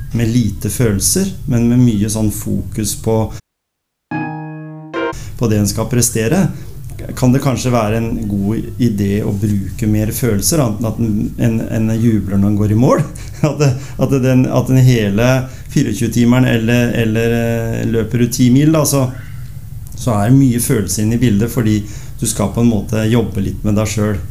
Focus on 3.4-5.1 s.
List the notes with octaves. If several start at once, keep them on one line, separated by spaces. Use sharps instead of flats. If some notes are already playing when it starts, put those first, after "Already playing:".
D#3 G#5
E4 G4 A#4 C5